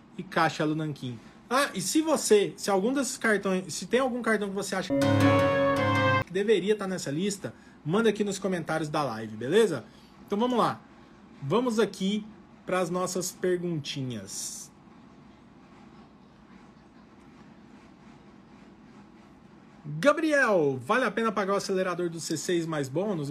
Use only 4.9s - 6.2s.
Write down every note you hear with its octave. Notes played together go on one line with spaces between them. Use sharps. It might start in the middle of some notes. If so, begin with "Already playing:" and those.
Already playing: C#3
G#2
F#2 C#5
F#2
G#2 C5
C3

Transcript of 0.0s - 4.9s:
e Caixa Elo. Ah, e se você, se algum desses cartões, se tem algum cartão que você acha